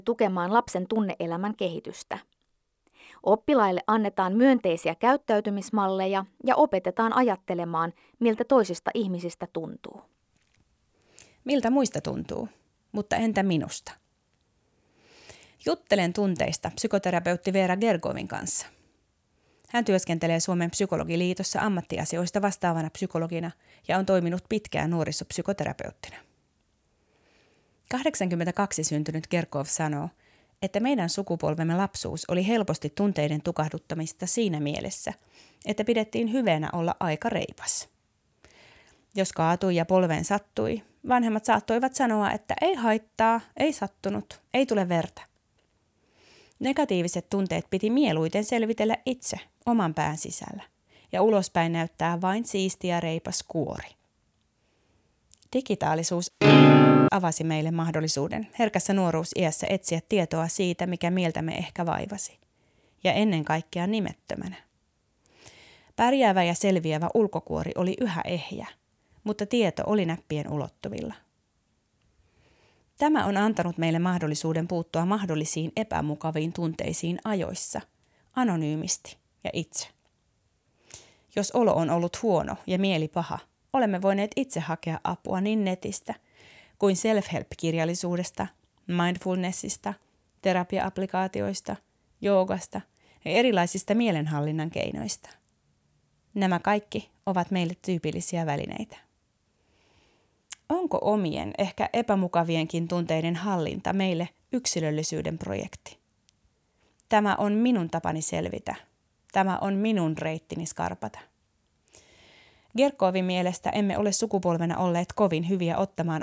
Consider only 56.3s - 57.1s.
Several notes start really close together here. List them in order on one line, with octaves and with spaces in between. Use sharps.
G#3 D3 B2 C4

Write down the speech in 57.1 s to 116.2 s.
avasi meille mahdollisuuden herkässä nuoruusiässä etsiä tietoa siitä, mikä mieltämme ehkä vaivasi, ja ennen kaikkea nimettömänä. Pärjäävä ja selviävä ulkokuori oli yhä ehjä, mutta tieto oli näppien ulottuvilla. Tämä on antanut meille mahdollisuuden puuttua mahdollisiin epämukaviin tunteisiin ajoissa, anonyymisti ja itse. Jos olo on ollut huono ja mieli paha, olemme voineet itse hakea apua niin netistä kuin self-help-kirjallisuudesta, mindfulnessista, terapia-applikaatioista, joogasta ja erilaisista mielenhallinnan keinoista. Nämä kaikki ovat meille tyypillisiä välineitä. Onko omien, ehkä epämukavienkin tunteiden hallinta meille yksilöllisyyden projekti? Tämä on minun tapani selvitä. Tämä on minun reittini skarpata. Gerkovin mielestä emme ole sukupolvena olleet kovin hyviä ottamaan